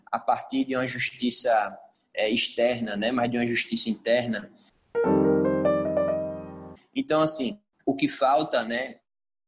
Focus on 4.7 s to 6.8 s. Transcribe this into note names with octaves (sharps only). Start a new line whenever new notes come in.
A#4
F2 D#3 G3 A4
A#4
C5
D5
D#5
D5
D#5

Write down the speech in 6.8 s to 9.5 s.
Então, assim, o que falta, né,